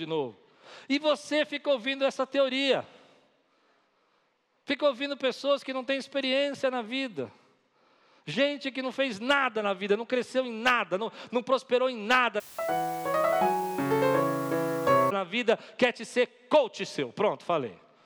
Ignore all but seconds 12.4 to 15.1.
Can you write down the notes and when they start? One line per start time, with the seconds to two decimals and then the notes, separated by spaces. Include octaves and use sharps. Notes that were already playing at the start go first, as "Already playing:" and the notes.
12.58 E5
12.68 E3 F#5
13.05 E3 C#5
13.14 D#5
13.24 E5
13.32 F#5
13.41 F#3 G#5
13.78 C#3
13.91 A4
14.02 C5
14.14 E3 C#5
14.51 E3
14.87 C3 C#5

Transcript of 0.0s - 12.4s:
novo. E você fica ouvindo essa teoria. Fica ouvindo pessoas que não têm experiência na vida. Gente que não fez nada na vida, não cresceu em nada, não, não prosperou em nada